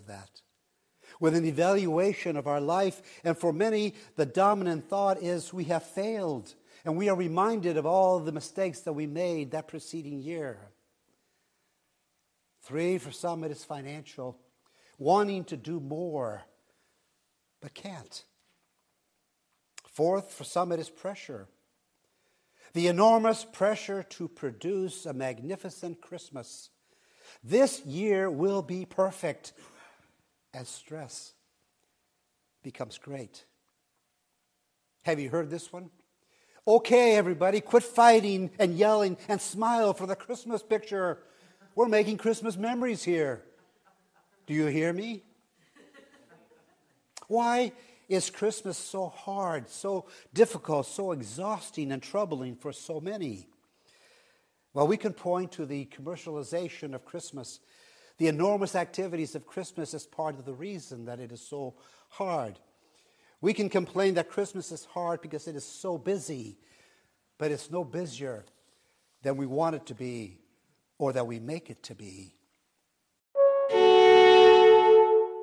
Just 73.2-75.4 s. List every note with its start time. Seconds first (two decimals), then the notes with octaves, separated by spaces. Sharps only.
73.37 C#5
73.73 F#4 A4